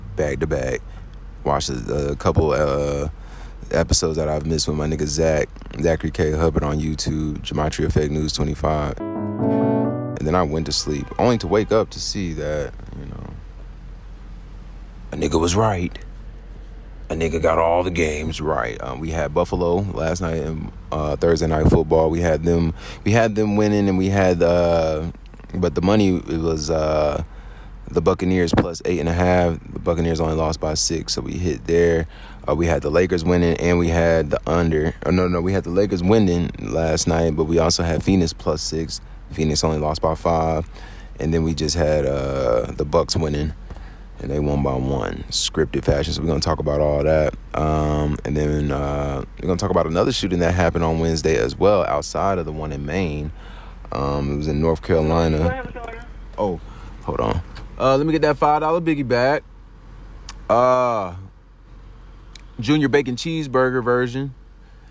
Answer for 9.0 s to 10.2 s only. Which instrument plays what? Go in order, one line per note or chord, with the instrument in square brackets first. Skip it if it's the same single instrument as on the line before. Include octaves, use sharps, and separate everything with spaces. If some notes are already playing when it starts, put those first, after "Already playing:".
Already playing: [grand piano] G#2 G#3 C#4 E4
G#2
[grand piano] B2 [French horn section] A3 C#4
[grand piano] B2
D4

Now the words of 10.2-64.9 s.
And then I went to sleep, only to wake up to see that, you know, a nigga was right. A nigga got all the games right. Um, we had Buffalo last night in uh, Thursday night football. We had them. We had them winning, and we had. Uh, but the money it was uh, the Buccaneers plus eight and a half. The Buccaneers only lost by six, so we hit there. Uh, we had the Lakers winning, and we had the under. Oh, no, no, we had the Lakers winning last night, but we also had Phoenix plus six. Phoenix only lost by five, and then we just had uh, the Bucks winning and they won by one scripted fashion. So we're going to talk about all that. Um, and then uh, we're going to talk about another shooting that happened on wednesday as well outside of the one in maine. Um, it was in north carolina. Oh hold on. Uh, let me get that five dollar biggie back. Uh, junior bacon cheeseburger version